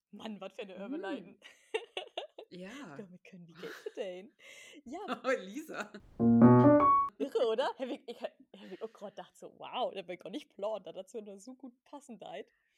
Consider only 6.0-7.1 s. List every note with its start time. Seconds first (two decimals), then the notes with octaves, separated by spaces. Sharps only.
6.20 A#2
6.42 B2
6.64 D4
6.80 C#6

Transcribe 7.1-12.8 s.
Irre, oder? Ich, ich, hab ich auch gerade gedacht so, wow, da bin ich gar nicht plan, da dazu nur so gut passend deit.